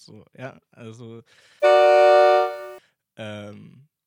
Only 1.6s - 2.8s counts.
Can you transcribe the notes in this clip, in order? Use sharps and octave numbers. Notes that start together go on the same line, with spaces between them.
F#4 A#4 D5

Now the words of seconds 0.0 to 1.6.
So, ja, also,